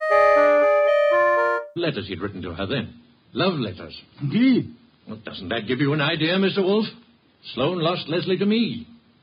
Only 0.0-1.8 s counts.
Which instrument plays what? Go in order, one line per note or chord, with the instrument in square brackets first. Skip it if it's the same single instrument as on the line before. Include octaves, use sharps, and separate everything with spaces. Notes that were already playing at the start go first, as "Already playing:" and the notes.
Already playing: [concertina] D#5
[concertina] G#4 [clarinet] D5
[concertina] D4
G#4
D#5
F4
A#4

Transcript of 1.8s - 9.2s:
letters he'd written to her then. Love letters. Indeed. Well, doesn't that give you an idea, Mr. Wolfe? Sloan lost Leslie to me.